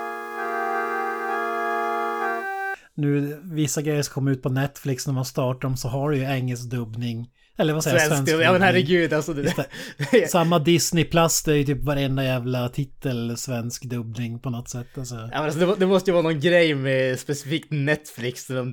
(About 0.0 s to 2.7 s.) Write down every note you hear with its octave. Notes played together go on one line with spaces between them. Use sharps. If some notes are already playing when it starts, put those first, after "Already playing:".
Already playing: A#3 F4 G#4 G#5
G4 G5
G#4 G#5
G4 G5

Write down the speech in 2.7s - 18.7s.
nu vissa grejer som kommer ut på Netflix när man startar dem så har du ju engelsk dubbning. Eller vad säger jag? Svensk, ja men herregud alltså. Det, Samma Disney Plus, det är ju typ varenda jävla titel svensk dubbning på något sätt. Alltså. Ja, men alltså, det, det måste ju vara någon grej med specifikt Netflix när de